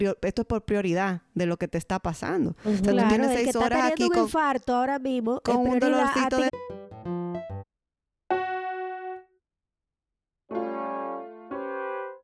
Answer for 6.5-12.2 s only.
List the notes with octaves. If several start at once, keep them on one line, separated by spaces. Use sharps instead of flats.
B4
G3
A2
F3
E5
G2
F#4
G3 A3 C#4 F4
C#4 G4 B4 C5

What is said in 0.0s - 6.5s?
esto es por prioridad de lo que te está pasando. o sea, tú tienes seis horas aquí con, infarto ahora mismo, con un dolorcito de